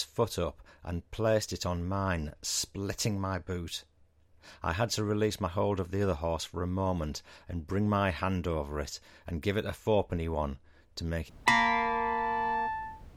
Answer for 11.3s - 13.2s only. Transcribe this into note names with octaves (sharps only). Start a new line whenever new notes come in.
A#3 A5 B5